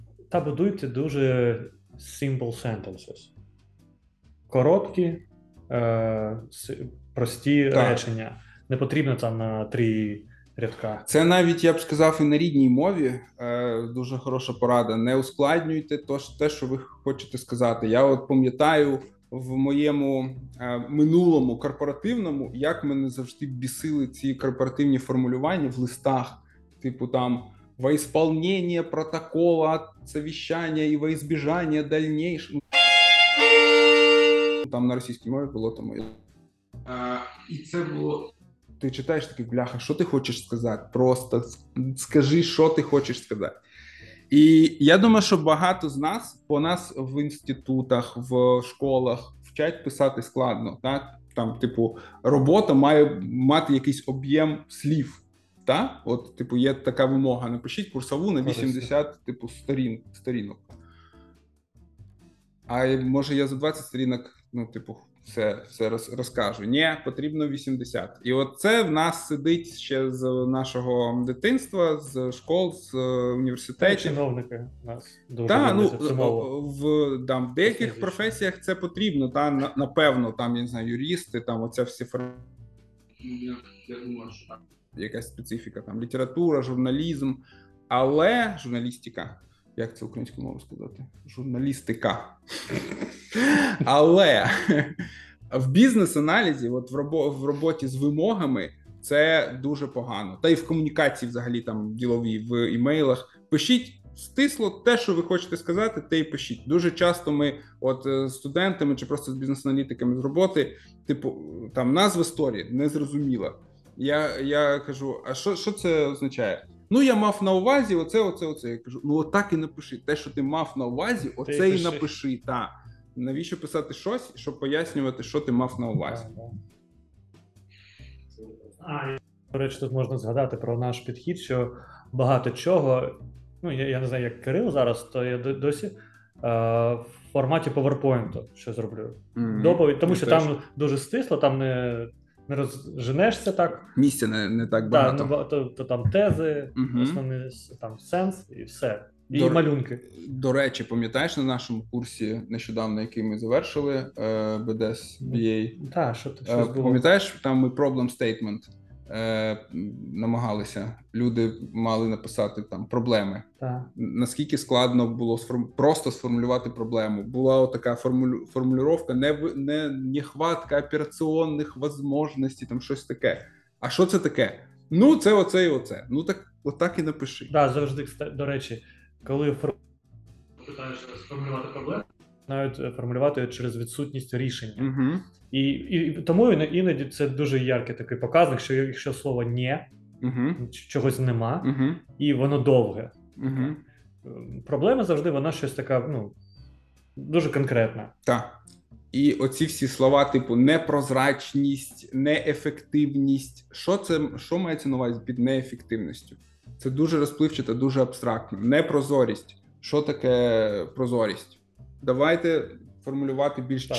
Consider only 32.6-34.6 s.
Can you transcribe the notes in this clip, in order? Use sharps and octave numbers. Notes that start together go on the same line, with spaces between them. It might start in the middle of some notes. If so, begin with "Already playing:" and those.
F5 G#5
D4 A#4